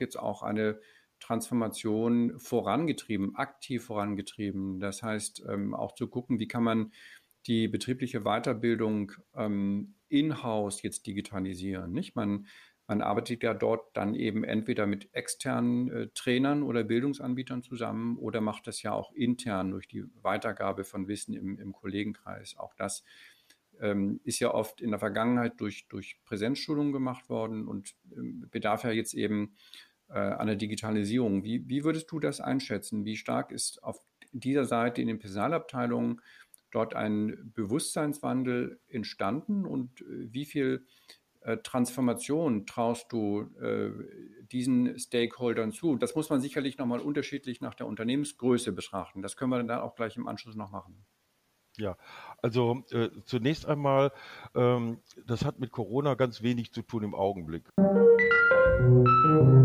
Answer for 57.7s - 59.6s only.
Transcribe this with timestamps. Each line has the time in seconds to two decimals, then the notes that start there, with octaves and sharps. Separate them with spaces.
57.78 G3
57.96 A#4
58.19 B6
58.31 F6
58.51 C5
58.66 G#1
58.79 B2
59.06 E6
59.24 D#3
59.41 C3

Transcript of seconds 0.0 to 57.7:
jetzt auch eine Transformation vorangetrieben, aktiv vorangetrieben. Das heißt, ähm, auch zu gucken, wie kann man die betriebliche Weiterbildung ähm, in-house jetzt digitalisieren. Nicht? Man, man arbeitet ja dort dann eben entweder mit externen äh, Trainern oder Bildungsanbietern zusammen oder macht das ja auch intern durch die Weitergabe von Wissen im, im Kollegenkreis. Auch das ähm, ist ja oft in der Vergangenheit durch, durch Präsenzschulungen gemacht worden und ähm, bedarf ja jetzt eben äh, einer Digitalisierung. Wie, wie würdest du das einschätzen? Wie stark ist auf dieser Seite in den Personalabteilungen dort ein Bewusstseinswandel entstanden und äh, wie viel äh, Transformation traust du äh, diesen Stakeholdern zu? Das muss man sicherlich nochmal unterschiedlich nach der Unternehmensgröße betrachten. Das können wir dann auch gleich im Anschluss noch machen. Ja, also äh, zunächst einmal, ähm, das hat mit Corona ganz wenig zu tun im Augenblick.